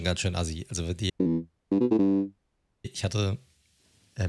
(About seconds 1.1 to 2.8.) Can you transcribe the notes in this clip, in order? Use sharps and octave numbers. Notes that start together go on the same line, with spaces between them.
F#2
E2
G2
B2
A2
G2